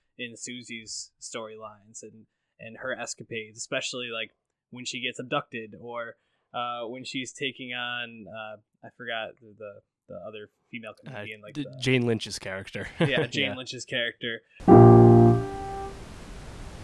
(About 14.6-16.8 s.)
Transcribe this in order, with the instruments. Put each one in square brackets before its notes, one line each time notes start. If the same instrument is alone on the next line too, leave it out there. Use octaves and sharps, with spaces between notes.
[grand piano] A#1 A#2 F3 G4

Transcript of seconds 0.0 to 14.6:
in Susie's storylines and and her escapades, especially like when she gets abducted or uh, when she's taking on uh, I forgot the, the the other female Uh, comedian like the, Jane Lynch's character. yeah, Jane Lynch's character.